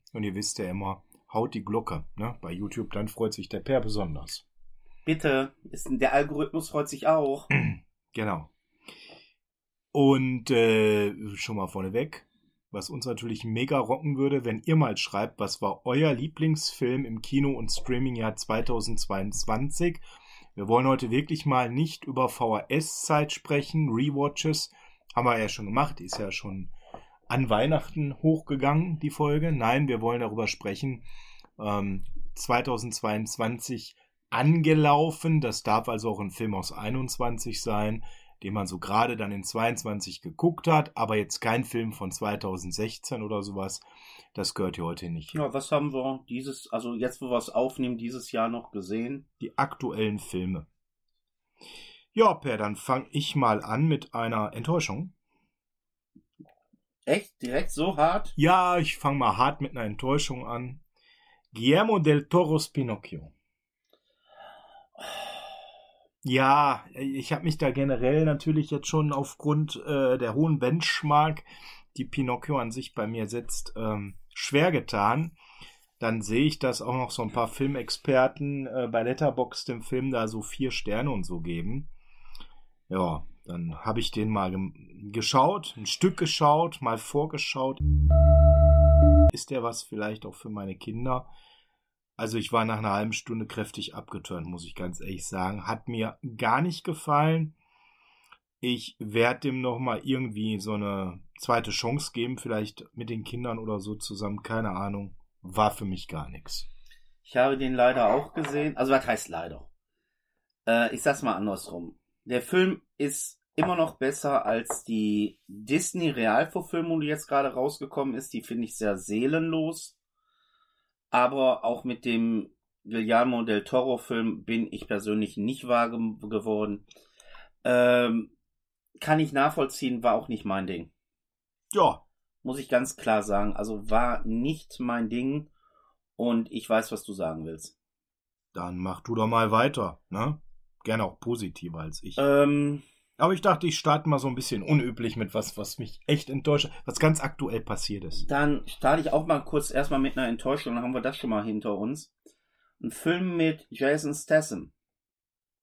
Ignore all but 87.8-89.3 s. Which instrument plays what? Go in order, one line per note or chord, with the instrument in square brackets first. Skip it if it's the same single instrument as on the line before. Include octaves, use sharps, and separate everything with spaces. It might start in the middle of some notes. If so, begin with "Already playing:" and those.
Already playing: [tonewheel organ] D2 D3
D3 E5
D2
D4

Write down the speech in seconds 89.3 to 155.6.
Ist der was vielleicht auch für meine Kinder? Also ich war nach einer halben Stunde kräftig abgeturnt, muss ich ganz ehrlich sagen. Hat mir gar nicht gefallen. Ich werde dem noch mal irgendwie so eine zweite Chance geben, vielleicht mit den Kindern oder so zusammen, keine Ahnung. War für mich gar nichts. Ich habe den leider auch gesehen. Also was heißt leider? Äh, ich sag's mal andersrum. Der Film ist immer noch besser als die Disney Realverfilmung, die jetzt gerade rausgekommen ist. Die finde ich sehr seelenlos. Aber auch mit dem Guillermo del Toro Film bin ich persönlich nicht wahr geworden. Ähm, kann ich nachvollziehen, war auch nicht mein Ding. Ja. Muss ich ganz klar sagen. Also war nicht mein Ding. Und ich weiß, was du sagen willst. Dann mach du doch mal weiter, ne? Gerne auch positiver als ich. Ähm, Aber ich dachte, ich starte mal so ein bisschen unüblich mit was, was mich echt enttäuscht, was ganz aktuell passiert ist. dann starte ich auch mal kurz erstmal mit einer Enttäuschung, dann haben wir das schon mal hinter uns. Ein Film mit Jason Statham.